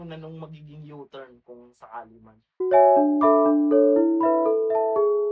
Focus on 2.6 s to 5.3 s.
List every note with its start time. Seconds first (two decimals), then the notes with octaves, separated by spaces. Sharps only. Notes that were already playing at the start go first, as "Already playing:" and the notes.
Already playing: F#4
2.71 C#5 E5 G#5
2.96 D4
3.21 A4 E5 B5 D6
3.46 D4
3.71 A4 C#5
3.96 E4
4.21 B4 E5 B5
4.46 A4
4.70 E5 A5
4.96 G#4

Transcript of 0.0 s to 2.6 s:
na nung magiging U-turn kung sakali man.